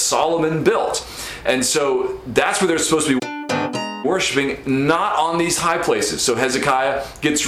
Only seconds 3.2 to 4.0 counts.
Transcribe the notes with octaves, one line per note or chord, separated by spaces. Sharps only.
D4
D2 G#2 D#3 B3 D4
G#3 A#5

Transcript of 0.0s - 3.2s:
Solomon built. And so that's where they're supposed to be